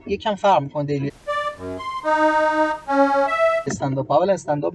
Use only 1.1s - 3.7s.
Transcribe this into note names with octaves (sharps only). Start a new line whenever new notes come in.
D5
F#2
C6
D#4
C#4
E5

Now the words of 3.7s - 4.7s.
standup اول standup